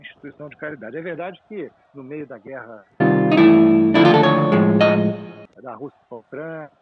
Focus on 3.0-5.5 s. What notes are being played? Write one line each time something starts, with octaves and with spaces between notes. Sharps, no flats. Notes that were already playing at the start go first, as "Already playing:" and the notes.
Already playing: C3 D#3 G3 F4
D#4
G2 E3 A3 E4
D#2 D3 F3 A3 D4 E4
F4
A4
C#5
A2 F3 G#3
D#5